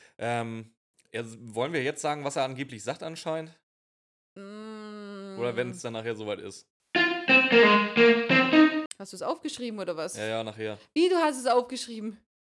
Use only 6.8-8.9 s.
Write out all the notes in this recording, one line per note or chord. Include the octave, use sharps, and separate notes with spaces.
F4
C4
A#3
G#3
A#3
C4
D#4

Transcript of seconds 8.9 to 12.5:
Hast du es aufgeschrieben oder was? Ja, ja, nachher. Wie, du hast es aufgeschrieben?